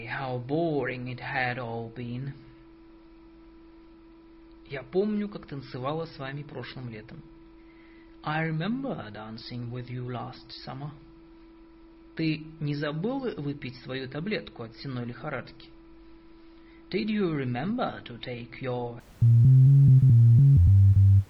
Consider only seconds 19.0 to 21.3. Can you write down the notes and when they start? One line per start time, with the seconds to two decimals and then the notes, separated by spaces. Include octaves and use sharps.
19.22 A#2
19.45 C3
19.66 C#3
19.88 C3
20.02 C3
20.10 A#2
20.39 C#3
20.56 F2
20.67 G2
20.96 G2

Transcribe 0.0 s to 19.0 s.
how boring it had all been. Я помню, как танцевала с вами прошлым летом. I remember dancing with you last summer. Ты не забыл выпить свою таблетку от сенной лихорадки? Did you remember to take your